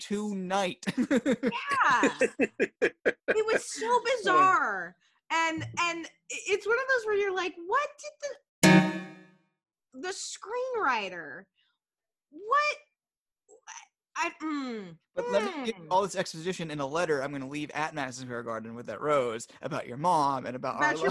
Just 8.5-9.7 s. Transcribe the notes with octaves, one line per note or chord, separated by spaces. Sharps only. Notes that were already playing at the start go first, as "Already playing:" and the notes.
D#3 F#3